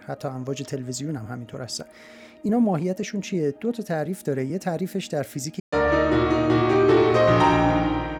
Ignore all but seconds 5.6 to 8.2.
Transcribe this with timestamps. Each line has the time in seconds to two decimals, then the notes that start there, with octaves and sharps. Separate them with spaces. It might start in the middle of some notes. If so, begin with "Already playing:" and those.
5.72 D2 A#4 D5
5.92 D#4
6.11 A#2 F#4
6.30 D#4
6.50 A#2 F#4
6.69 D#4 G4
6.88 A#2 F#4 A4
7.14 C5 D#5
7.27 A#1
7.40 G5 A#5
7.66 D#3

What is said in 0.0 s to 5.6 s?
حتی امواج تلویزیون هم همینطور هستن. اینا ماهیتشون چیه؟ دو تا تعریف داره. یه تعریفش در فیزیک